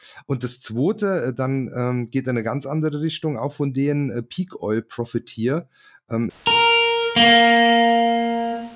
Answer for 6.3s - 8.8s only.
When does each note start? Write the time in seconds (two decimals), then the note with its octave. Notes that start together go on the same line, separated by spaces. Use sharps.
6.47 A#4
7.16 A#3